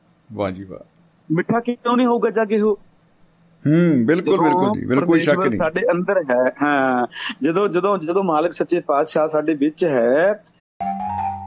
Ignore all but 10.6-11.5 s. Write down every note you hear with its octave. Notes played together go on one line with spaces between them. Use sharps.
G3 F5 G5
F#5 G#5
F#2 A#5
G5 A5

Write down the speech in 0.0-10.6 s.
ਵਾਹ ਜੀ ਵਾਹ। ਮਿੱਠਾ ਕਿਉਂ ਨਹੀਂ ਹੋਊਗਾ ਜਗ ਇਹੋ? ਹੂੰ ਬਿਲਕੁਲ ਬਿਲਕੁਲ ਜੀ ਬਿਲਕੁਲ ਸ਼ੱਕ ਨਹੀਂ। ਸਾਡੇ ਅੰਦਰ ਹੈ ਹਾਂ। ਜਦੋਂ ਜਦੋਂ ਜਦੋਂ ਮਾਲਕ ਸੱਚੇ ਪਾਤਸ਼ਾਹ ਸਾਡੇ ਵਿੱਚ ਹੈ